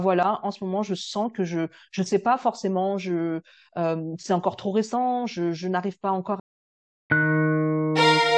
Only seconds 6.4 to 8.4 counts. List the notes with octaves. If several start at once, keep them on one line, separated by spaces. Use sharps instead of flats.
D#3 F#6
A#4 F5